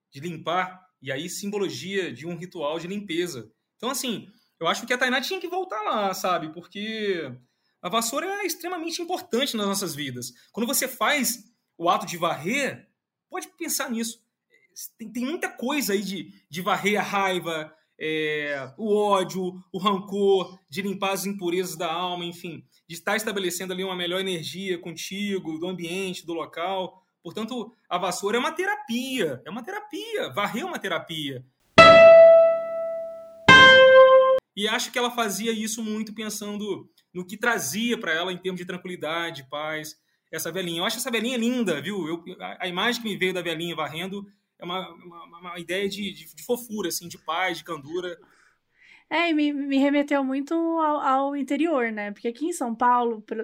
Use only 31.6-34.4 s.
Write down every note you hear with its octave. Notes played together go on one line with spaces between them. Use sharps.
E5
C5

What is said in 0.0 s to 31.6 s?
de limpar, e aí simbologia de um ritual de limpeza. Então, assim, eu acho que a Tainá tinha que voltar lá, sabe? Porque a vassoura é extremamente importante nas nossas vidas. Quando você faz o ato de varrer, pode pensar nisso. Tem, tem muita coisa aí de, de varrer a raiva, é, o ódio, o rancor, de limpar as impurezas da alma, enfim, de estar estabelecendo ali uma melhor energia contigo, do ambiente, do local. Portanto, a vassoura é uma terapia, é uma terapia, varrer é uma terapia.